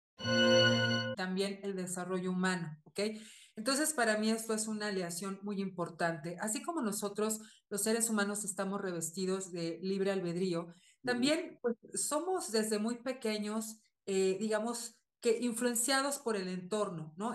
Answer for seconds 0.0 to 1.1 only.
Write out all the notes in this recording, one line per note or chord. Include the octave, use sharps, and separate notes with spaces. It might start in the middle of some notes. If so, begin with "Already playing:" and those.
A#2 C5 F#6